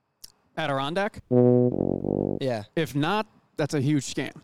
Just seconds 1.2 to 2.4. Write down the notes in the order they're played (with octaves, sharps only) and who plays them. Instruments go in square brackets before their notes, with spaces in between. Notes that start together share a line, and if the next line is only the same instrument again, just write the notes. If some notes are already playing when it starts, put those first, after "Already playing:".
[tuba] B2
F#1
G1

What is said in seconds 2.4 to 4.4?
Yeah. If not, that's a huge scam.